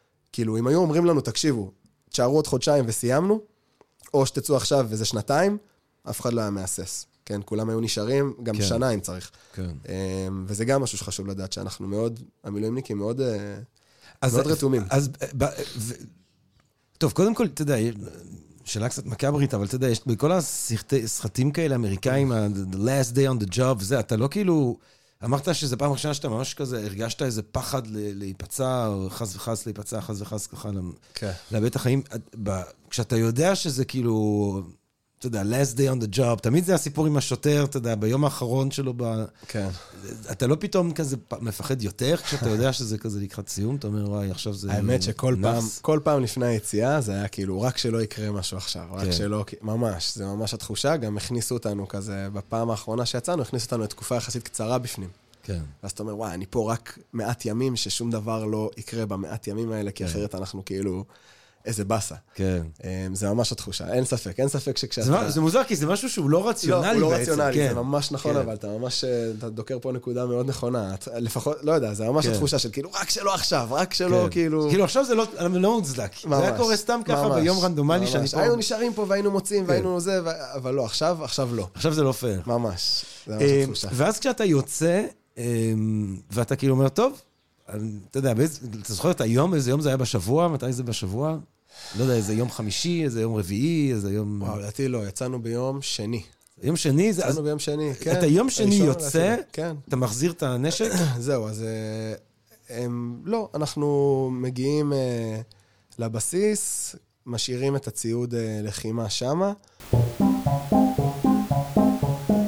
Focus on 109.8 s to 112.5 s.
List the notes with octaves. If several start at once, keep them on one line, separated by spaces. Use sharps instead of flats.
A#2
G3 C4
C#3
G#3 C4
C#3
G#3 C4
C#3
G#3 C4
C#3
G#3